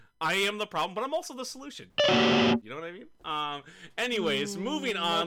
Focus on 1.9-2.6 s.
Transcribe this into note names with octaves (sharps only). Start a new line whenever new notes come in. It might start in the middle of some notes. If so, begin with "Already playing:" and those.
A#3 F#4 G4 C#5 D5